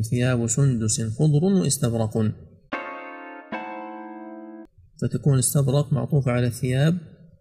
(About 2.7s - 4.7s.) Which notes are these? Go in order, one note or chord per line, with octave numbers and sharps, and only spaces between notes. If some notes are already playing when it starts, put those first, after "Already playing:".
C#4 D#4 F4 A4 C5 C#5
A3 D#4 E4 C5 F#5 A5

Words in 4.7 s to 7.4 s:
فتكون استبرق معطوفة على الثياب